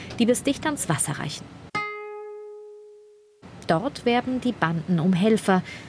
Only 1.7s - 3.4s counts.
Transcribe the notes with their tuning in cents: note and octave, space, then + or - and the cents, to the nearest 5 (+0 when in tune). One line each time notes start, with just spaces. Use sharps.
G#4 +15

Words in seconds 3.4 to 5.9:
Dort werben die Banden um Helfer.